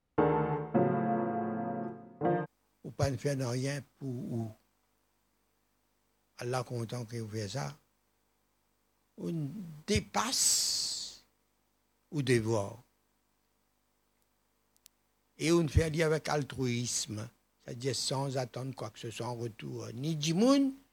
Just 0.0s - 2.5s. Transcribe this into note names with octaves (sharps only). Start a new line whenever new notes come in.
D2 D3 D#3 G#4 A4 A5
A2 C#3 F3 F#3 B3
D3 D#3 F3